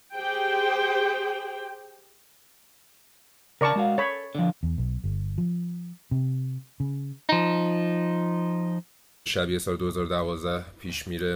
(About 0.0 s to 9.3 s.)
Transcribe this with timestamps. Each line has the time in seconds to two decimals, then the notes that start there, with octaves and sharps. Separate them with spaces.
0.15 G4 G#4 C5 G5
3.61 C#3 A#4 D5 A5 C#6
3.76 G#3 F#4 F5
3.98 A4 C#5 B5
4.35 D3 F3
4.63 E2
4.78 B1
5.04 G1
5.38 F3
6.11 C3
6.80 C#3
7.29 F3 D#4